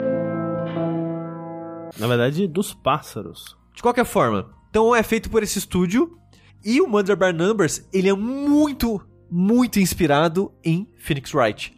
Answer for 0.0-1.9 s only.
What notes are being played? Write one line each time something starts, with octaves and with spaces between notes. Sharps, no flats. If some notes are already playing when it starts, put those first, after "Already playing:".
Already playing: A2 E3 C4 E4
E3
E3
E3
E3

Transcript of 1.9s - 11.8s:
Na verdade, dos pássaros. De qualquer forma, então é feito por esse estúdio e o Mother by Numbers, ele é muito, muito inspirado em Phoenix Wright.